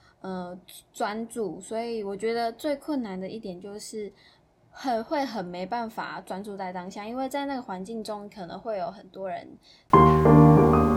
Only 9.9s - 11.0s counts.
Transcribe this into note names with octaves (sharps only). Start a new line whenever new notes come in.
D#2 C6
D#3 A#3 D4
D#2 D6
D#6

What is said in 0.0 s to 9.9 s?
呃，专注，所以我觉得最困难的一点就是很会很没办法专注在当下，因为在那个环境中可能会有很多人。